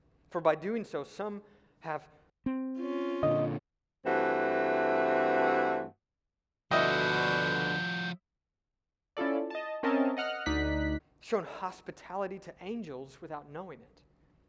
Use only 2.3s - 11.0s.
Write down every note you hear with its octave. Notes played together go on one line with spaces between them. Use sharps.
C4
C#4 F4
A#2 D3 D#5
G2 E3 A3 C4 F#4
D2 B2 D3 F3 E4 F#4 D#5 G6
C#4 E4 F4 A4 D5
D#5 A5
C4 C#4 A#4 D#5 E5 A5
D#5 F#5 F6 F#6
D2 D#4 D5 F#6 B6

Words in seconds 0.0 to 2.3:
for by doing so, some have